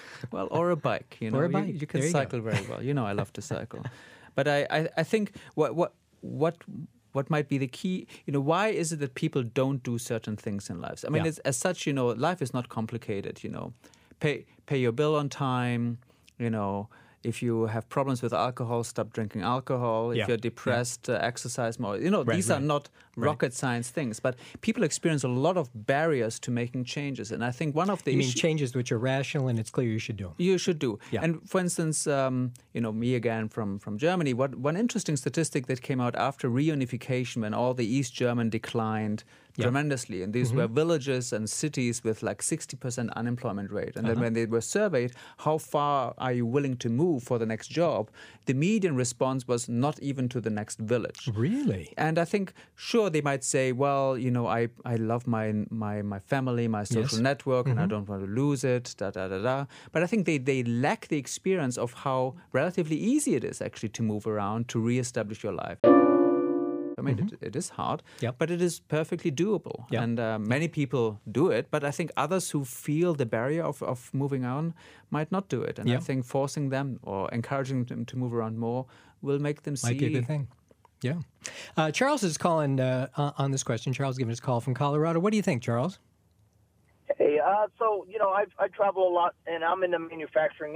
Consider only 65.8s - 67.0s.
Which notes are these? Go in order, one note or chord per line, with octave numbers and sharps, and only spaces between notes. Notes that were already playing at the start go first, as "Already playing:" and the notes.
C#4 D4 F4 B4 C#5 D5